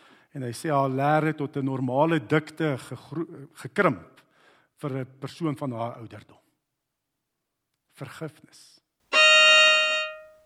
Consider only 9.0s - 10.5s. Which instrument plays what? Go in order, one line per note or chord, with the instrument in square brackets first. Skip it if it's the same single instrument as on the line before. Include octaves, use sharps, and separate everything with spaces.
[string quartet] D#5 F6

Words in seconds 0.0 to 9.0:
En hy sê haar leer het tot 'n normale dikte gekrimp vir 'n persoon van haar ouderdom vergifnis.